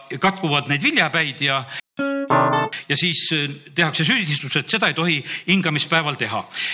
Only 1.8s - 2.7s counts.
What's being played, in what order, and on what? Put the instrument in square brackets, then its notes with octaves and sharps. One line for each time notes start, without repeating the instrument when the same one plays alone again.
[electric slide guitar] C#4
[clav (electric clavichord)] C3 D#3 D4 [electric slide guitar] A4 C#5
[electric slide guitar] A4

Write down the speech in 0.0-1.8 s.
katkuvad neid viljapäid ja,